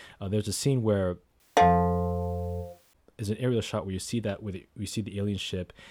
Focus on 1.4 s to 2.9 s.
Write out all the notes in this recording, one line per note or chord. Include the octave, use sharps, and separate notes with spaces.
F2 F3 A4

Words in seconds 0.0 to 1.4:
Uh, there's a scene where